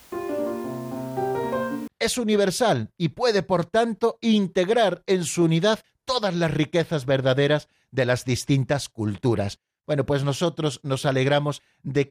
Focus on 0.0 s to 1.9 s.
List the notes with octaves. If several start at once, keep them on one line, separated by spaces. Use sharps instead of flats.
G3 F4
D4
A#3
F4
C3
C3
G3 G4
A#4
A#3
C5
D3